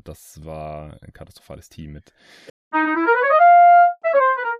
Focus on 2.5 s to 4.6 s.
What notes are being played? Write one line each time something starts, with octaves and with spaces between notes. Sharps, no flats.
D#4
D#4
E4
A#4
B4
C#5
D#5
F5
E5
C#5
C5
B4
A#4